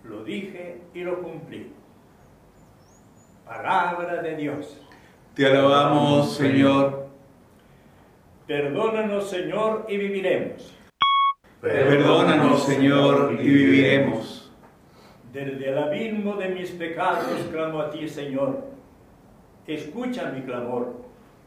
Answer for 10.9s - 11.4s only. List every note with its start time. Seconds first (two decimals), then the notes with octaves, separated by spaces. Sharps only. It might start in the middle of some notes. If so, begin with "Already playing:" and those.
11.02 C#6